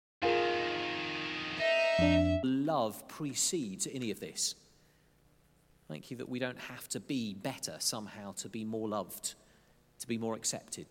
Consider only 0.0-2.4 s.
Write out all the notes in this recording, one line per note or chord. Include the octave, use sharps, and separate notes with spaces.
F2 D#3 F4 G#4 A#4
D#4 E5
F2 D4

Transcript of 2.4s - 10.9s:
love precedes any of this. Thank you that we don't have to be better somehow to be more loved, to be more accepted,